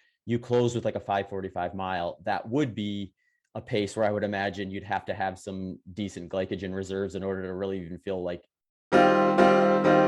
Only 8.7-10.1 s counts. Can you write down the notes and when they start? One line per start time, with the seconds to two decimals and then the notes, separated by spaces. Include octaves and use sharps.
8.92 D#3 G3 C4 F4
9.38 D#3 G3 C4 F4
9.84 D#3 G3 C4 F4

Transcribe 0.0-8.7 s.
you closed with like a 545 mile. That would be a pace where I would imagine you'd have to have some decent glycogen reserves in order to really even feel like